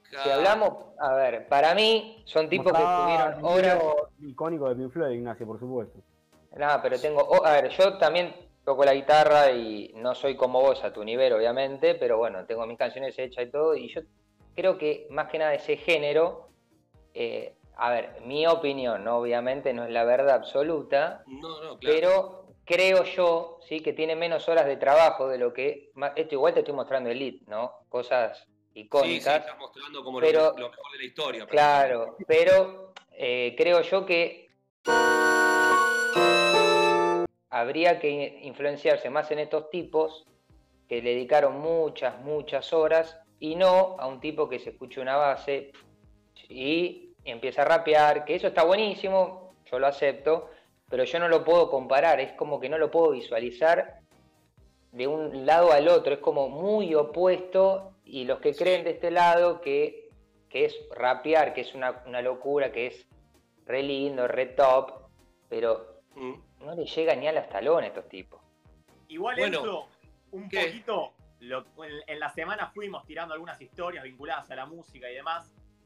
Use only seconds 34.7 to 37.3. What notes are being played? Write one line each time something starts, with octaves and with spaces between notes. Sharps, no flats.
A#3 D#4 F#4 B4 F#6
C#6 D#6
F3 B4 C5 D5 D#5 C6 E6
G#4 A4 A5 D6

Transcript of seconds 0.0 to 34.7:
si hablamos, a ver, para mí son tipos que estuvieron el horas. icónico de Pink Floyd, Ignacio, por supuesto. No, pero tengo. oh, a ver, yo también toco la guitarra y no soy como vos a tu nivel, obviamente, pero bueno, tengo mis canciones hechas y todo. Y yo creo que más que nada ese género. eh, a ver, mi opinión, ¿no? obviamente no es la verdad absoluta, No, no, claro. pero creo yo, sí, que tiene menos horas de trabajo de lo que. Esto igual te estoy mostrando Elite, ¿no? Cosas sí, sí, icónicas. estás mostrando como pero- lo, mejor de la historia. Claro, pero eh, creo yo que